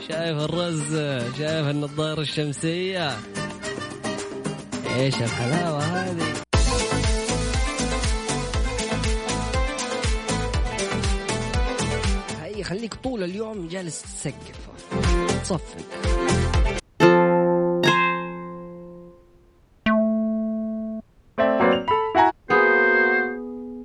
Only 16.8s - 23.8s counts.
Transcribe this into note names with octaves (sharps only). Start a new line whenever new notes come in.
F3 C4 A4
C5 G#5 A#5
A3
A3 C4 D5 E5
F#3 A#3 C4 B4 D5
F7
A4 B5
E4 F#4 F#5 G#5 A#5
A#3 B3 F#4 G#4 C5